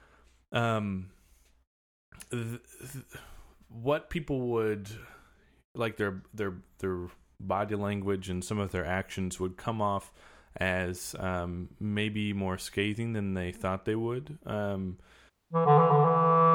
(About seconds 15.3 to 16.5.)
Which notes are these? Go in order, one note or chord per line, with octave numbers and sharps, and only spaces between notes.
E3
D3
E3
D3
E3